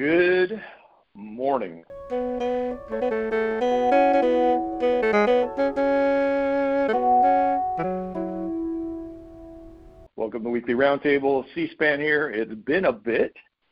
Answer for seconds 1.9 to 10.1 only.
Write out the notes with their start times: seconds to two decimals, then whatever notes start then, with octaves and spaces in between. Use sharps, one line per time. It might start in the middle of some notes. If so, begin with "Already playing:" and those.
Already playing: C#5
2.11 B3
2.40 B3
2.71 D5
2.91 A3 C#5
3.02 B3
3.11 A3 A4
3.31 A3 G#4
3.51 G#4
3.61 B3
3.71 F#4
3.91 C#4 E4
4.14 C#4
4.22 B3 F#4
4.52 B4
4.72 D5
4.82 B3
4.92 C#5
5.02 A3
5.12 G#3 D5
5.27 B3 C#5
5.42 A4
5.58 C#4 G#4
5.77 C#4
6.88 A3
6.93 B3 F#4
7.23 C#4
7.78 E3
7.84 F#3
8.15 F#3 E4